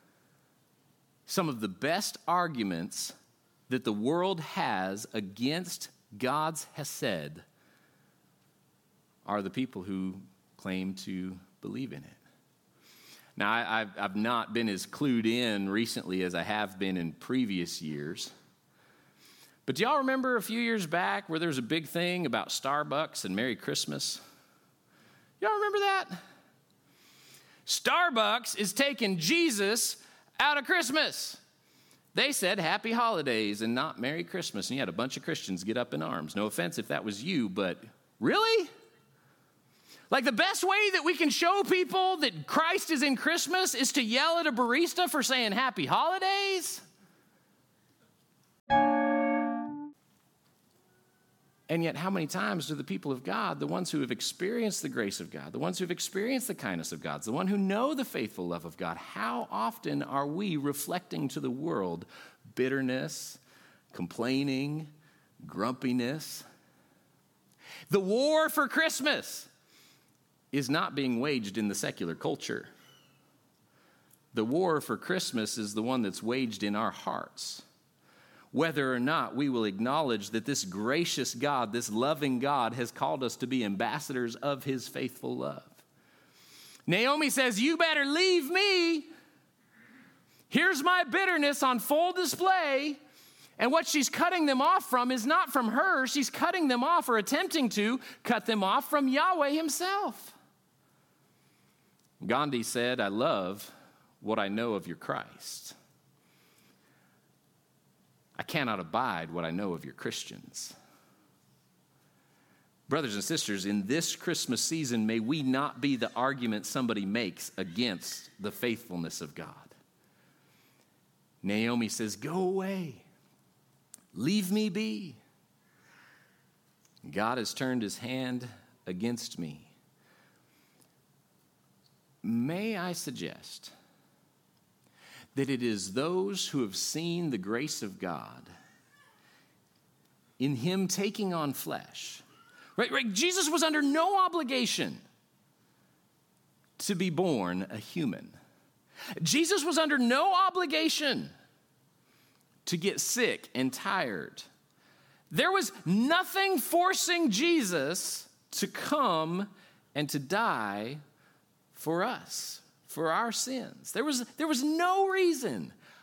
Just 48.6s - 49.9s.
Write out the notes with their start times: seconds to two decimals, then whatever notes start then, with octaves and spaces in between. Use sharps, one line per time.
48.70 A#3 D4 C#5 G#5